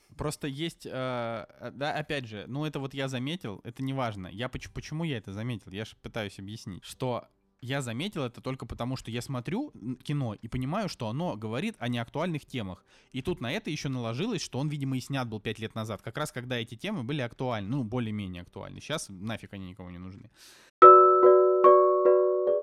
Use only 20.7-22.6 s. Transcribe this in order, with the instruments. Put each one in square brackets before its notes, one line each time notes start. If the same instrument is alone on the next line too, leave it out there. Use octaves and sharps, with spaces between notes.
[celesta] F#4 B4 D5 E6
F#4 B4 D5
F#4 B4 D5 C#6
F#4 B4 D5
G#4 B4 D5